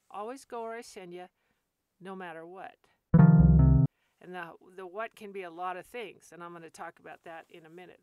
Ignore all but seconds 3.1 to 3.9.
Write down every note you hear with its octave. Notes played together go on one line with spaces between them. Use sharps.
E3
C3 D#3 F3
C2
C3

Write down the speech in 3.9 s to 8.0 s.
And the, the what can be a lot of things. And I'm going to talk about that in a minute.